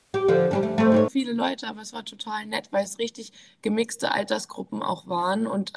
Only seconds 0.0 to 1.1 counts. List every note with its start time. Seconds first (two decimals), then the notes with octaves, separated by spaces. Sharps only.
0.14 G4
0.28 D3 F3
0.51 G3 C#4 D4
0.63 A3
0.78 A3 C4
0.92 G#2 C4 C#5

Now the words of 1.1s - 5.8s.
viele Leute, aber es war total nett, weil es richtig gemixte Altersgruppen auch waren und